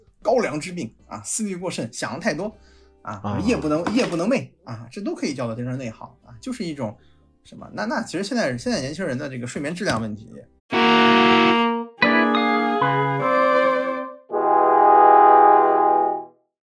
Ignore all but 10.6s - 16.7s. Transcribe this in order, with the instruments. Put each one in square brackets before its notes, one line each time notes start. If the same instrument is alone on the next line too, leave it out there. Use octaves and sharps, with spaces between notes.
[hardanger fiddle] A#3 [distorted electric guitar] E4 F#4
[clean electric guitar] A#3 D4 D5 [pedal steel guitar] E4 B4 [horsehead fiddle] G#4
[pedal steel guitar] F5 D#6
[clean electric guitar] C#3 B4
[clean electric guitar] C4 [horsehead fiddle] C5 D5
[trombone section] B2 E3 G#3 G4 G#4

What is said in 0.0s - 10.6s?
高粱之病啊，思虑过甚，想的太多啊，夜不能夜不能寐啊，这都可以叫做精神内耗啊，就是一种。什么？那那其实现在现在年轻人的这个睡眠质量问题